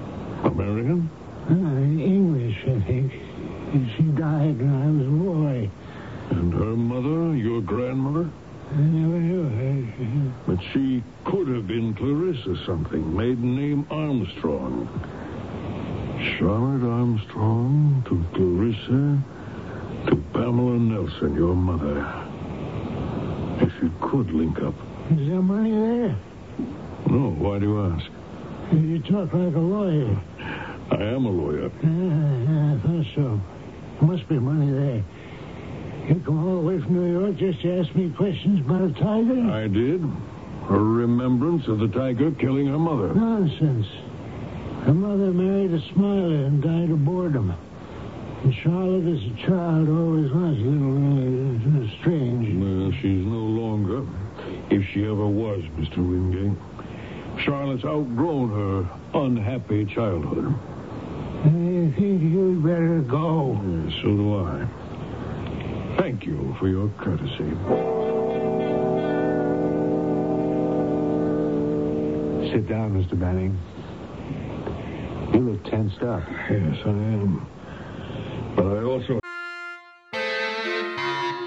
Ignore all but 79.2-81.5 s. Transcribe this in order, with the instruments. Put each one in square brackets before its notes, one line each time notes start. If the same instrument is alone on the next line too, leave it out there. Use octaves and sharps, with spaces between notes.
[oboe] F4
[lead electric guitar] A3 [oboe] G#4 [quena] C5
[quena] F4 [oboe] D#5
[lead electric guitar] C#3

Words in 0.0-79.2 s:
American? Uh, English, I think. She died when I was a boy. And her mother, your grandmother? I never knew her. But she could have been Clarissa something. Maiden name Armstrong. Charlotte Armstrong to Clarissa to Pamela Nelson, your mother. If you could link up. Is there money there? No, why do you ask? You talk like a lawyer. I am a lawyer. Uh, I thought so. There must be money there. You come all the way from New York just to ask me questions about a tiger? I did. A remembrance of the tiger killing her mother. Nonsense. Her mother married a smiler and died of boredom. And Charlotte, as a child, always was a little uh, strange. Well, she's no longer. If she ever was, Mr. Wingate. Charlotte's outgrown her unhappy childhood. I think you'd better go. Yes, so do I. Thank you for your courtesy. Sit down, Mr. Banning. You look tensed up. Yes, I am. But I also